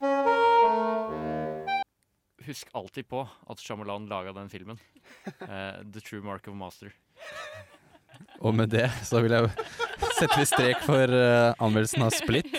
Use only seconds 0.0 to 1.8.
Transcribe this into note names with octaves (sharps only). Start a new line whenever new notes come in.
C#4
A#4
A3
D#2
G5